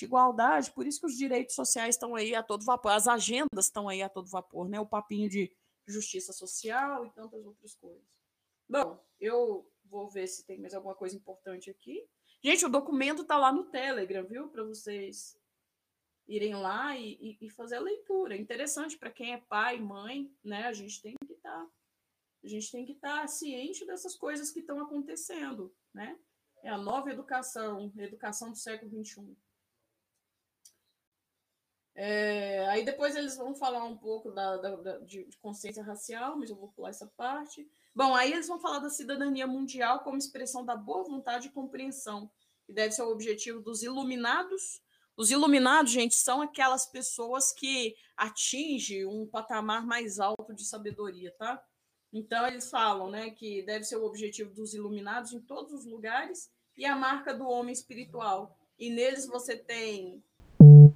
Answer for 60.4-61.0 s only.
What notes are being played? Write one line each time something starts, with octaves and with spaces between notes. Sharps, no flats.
D3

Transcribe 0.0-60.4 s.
Igualdade, por isso que os direitos sociais estão aí a todo vapor, as agendas estão aí a todo vapor, né? O papinho de justiça social e tantas outras coisas. Bom, eu vou ver se tem mais alguma coisa importante aqui. Gente, o documento está lá no Telegram, viu? Para vocês irem lá e, e, fazer a leitura. É interessante para quem é pai, mãe, né? A gente tem que estar tá a gente tem que estar tá ciente dessas coisas que estão acontecendo, né? É a nova educação, a educação do século XXI. É, aí depois eles vão falar um pouco da, da, da de, de, consciência racial, mas eu vou pular essa parte. Bom, aí eles vão falar da cidadania mundial como expressão da boa vontade e compreensão, que deve ser o objetivo dos iluminados. Os iluminados, gente, são aquelas pessoas que atingem um patamar mais alto de sabedoria, tá? Então, eles falam né, que deve ser o objetivo dos iluminados em todos os lugares e a marca do homem espiritual. E neles você tem